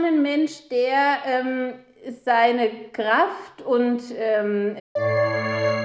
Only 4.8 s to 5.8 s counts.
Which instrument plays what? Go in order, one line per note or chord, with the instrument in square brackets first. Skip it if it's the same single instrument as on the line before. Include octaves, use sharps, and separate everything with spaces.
[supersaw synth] A2 C#5 C7 [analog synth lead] D5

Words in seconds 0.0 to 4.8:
ein Mensch, der ähm, seine Kraft und ähm,